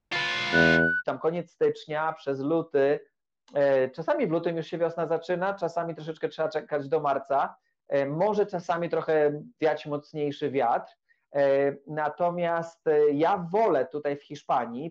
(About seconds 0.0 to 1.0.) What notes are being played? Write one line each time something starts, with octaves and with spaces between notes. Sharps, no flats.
F4 B4
E2 F#6